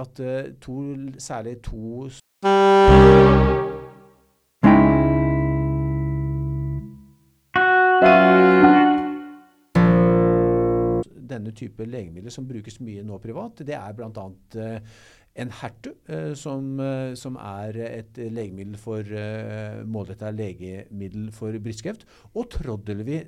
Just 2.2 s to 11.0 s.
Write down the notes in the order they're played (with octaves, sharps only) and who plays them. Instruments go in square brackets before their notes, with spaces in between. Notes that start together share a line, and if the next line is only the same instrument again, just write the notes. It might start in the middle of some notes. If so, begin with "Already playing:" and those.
[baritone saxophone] G3
[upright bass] C2 [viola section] D#3 C#4 G4
[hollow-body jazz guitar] C#2 G#3 C#4 D#4 E4 G5
[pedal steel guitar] F#4
[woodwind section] B2 C#4 F4 [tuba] F#3 [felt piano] E5 F5 D#7
[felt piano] D4 F#5
[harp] A#1